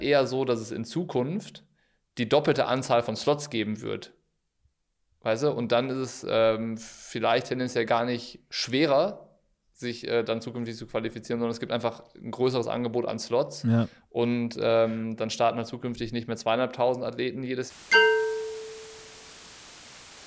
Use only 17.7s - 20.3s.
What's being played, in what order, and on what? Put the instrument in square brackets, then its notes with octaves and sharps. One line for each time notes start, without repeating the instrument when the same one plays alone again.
[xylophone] A4 A#5 G6 C7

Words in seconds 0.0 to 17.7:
eher so, dass es in Zukunft die doppelte Anzahl von Slots geben wird. Weißt du? Und dann ist es ähm, vielleicht tendenziell gar nicht schwerer, sich äh, dann zukünftig zu qualifizieren, sondern es gibt einfach ein größeres Angebot an Slots. Ja. Und ähm, dann starten halt zukünftig nicht mehr zweieinhalbtausend Athleten jedes